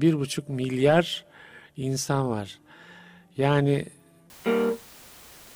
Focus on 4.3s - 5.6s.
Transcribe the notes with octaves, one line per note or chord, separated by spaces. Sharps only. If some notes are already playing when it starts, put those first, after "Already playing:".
G3 A#3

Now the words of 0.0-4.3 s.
bir buçuk milyar insan var. Yani